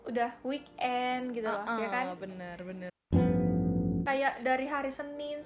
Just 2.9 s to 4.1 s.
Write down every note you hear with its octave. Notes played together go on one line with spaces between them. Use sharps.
A1 G2 F3 B3